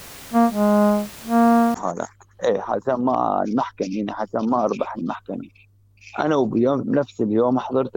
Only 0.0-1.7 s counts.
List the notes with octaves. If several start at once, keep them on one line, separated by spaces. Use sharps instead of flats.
A#3
G#3
A#3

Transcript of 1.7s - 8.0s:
حالك. إيه عشان ما المحكمة يعني عشان ما أربح المحكمة. أنا وبيوم نفس اليوم حضرت